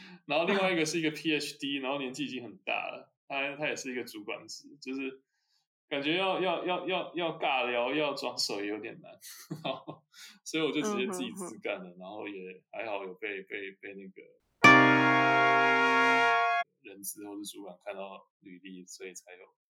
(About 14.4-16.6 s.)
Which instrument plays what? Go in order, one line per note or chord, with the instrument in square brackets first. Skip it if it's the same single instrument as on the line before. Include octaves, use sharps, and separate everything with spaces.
[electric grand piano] C3 D#4 [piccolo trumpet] A#4 [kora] D5 [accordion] F5 G#5 C#6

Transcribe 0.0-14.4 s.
然后另外一个 是一个 PhD，然后年纪已经很大了，他他也是一个主管职，就是 感觉要要要要要尬聊，要装熟也有点难，所以我就直接自己自干了，然后也还好有被被被那个